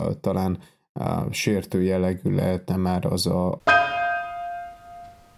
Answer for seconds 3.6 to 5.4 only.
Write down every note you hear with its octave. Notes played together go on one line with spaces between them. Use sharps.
F5 D#6 G6 D#7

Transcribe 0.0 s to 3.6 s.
talán sértő jellegű lehetne már az a,